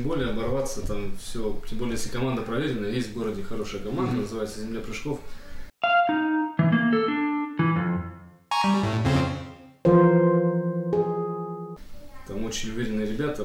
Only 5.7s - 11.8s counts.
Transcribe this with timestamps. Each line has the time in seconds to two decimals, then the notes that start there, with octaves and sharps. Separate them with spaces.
5.84 F5
6.09 D#4
6.59 E3
6.72 A#3
6.93 A4
7.08 D4
7.59 E3
7.76 F2
8.51 G#5 A#5 C#6
8.64 G3
8.83 A2
9.05 F2 C#3 C4
9.85 E3 F3 F4 A#4 C5
10.93 G#4